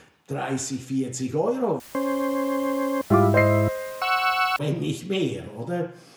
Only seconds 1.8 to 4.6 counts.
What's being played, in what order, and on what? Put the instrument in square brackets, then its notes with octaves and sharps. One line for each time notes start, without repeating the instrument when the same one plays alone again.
[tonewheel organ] C#4 C5
[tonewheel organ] G#2 E4 [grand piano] G3 F4 D6
[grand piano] C5 D#5 C7
[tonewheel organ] F#5 C#6 E6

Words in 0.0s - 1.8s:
30, 40 Euro,